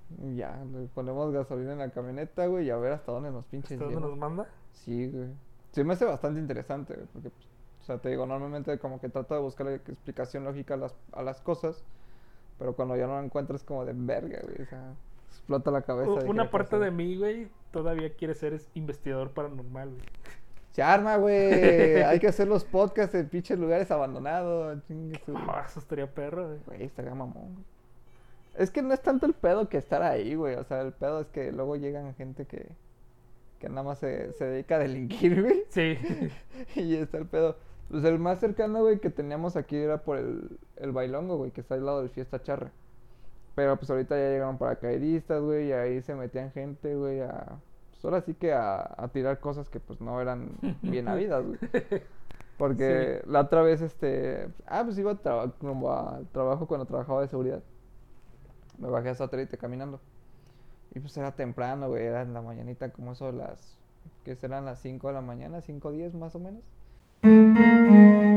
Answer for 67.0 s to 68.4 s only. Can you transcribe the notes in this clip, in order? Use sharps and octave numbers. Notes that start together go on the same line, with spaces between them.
A3
A#3
G#3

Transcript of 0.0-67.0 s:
Ya, le ponemos gasolina en la camioneta, güey, y a ver hasta dónde nos pinches ¿Hasta dónde nos manda? Sí, güey. Sí me hace bastante interesante, güey, porque, pues, o sea, te digo, normalmente como que trato de buscarle explicación lógica a las, a las cosas, pero cuando ya no la encuentras como de verga, güey, o sea, explota la cabeza. U- de que Una parte de mí, güey, todavía quiere ser es- investigador paranormal, güey. Se arma, güey. Hay que hacer los podcasts en pinches lugares abandonados. Ah, eso estaría perro, güey. Güey, estaría mamón. Es que no es tanto el pedo que estar ahí, güey. O sea, el pedo es que luego llegan gente que, que nada más se, se dedica a delinquir, güey. Sí. Y está el pedo. Pues el más cercano, güey, que teníamos aquí era por el, el bailongo, güey, que está al lado del Fiesta Charra. Pero pues ahorita ya llegaron paracaidistas, güey, y ahí se metían gente, güey, a... Pues ahora sí que a, a tirar cosas que pues no eran bien habidas, güey. Porque la otra vez, este... Ah, pues iba a, como a trabajo cuando trabajaba de seguridad. Me bajé a satélite caminando. Y pues era temprano, güey, era en la mañanita, como eso las. que serán las 5 de la mañana, 5 o 10 más o menos.